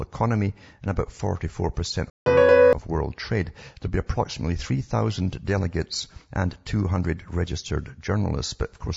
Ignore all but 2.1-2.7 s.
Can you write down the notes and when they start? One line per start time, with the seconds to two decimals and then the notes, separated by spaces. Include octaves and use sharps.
2.26 F2 B4
2.37 C#5
2.49 B4